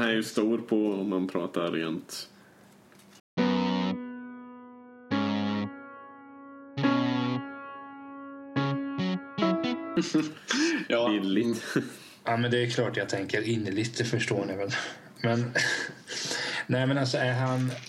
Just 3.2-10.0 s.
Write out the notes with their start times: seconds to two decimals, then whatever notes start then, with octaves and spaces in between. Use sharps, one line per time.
3.38 F#2 B3
5.11 G#2 C#4
6.77 C#3
6.83 B2 C#4
8.56 C#3 C#4
8.99 F#3
9.38 G#3
9.42 F#3 E4
9.64 B3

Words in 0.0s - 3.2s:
är ju stor på om man pratar rent